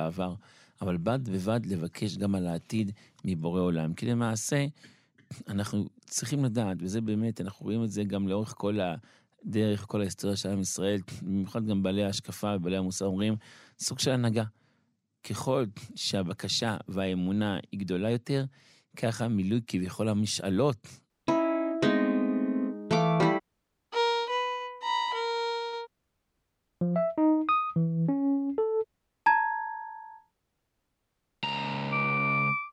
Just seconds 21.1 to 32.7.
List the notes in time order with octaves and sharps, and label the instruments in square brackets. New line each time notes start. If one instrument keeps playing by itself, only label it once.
[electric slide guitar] C#4 D#4 [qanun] E4
[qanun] G#3 D#4 [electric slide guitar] A3 B3 C4
[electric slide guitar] E3 [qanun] A3 F5 D6
[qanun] G3 E4
[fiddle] A#4
B4
A#5 B5
A#4
[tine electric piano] F3
E5
D#4
D#6
E3
C#4
A4
[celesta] A5 A#5 G#6
[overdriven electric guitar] C#2 A#5
[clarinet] D6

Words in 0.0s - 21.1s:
העבר, אבל בד בבד לבקש גם על העתיד מבורא עולם. כי למעשה, אנחנו צריכים לדעת, וזה באמת, אנחנו רואים את זה גם לאורך כל הדרך, כל ההיסטוריה של עם ישראל, במיוחד גם בעלי ההשקפה ובעלי המוסר אומרים, סוג של הנהגה. ככל שהבקשה והאמונה היא גדולה יותר, ככה מילוי כביכול המשאלות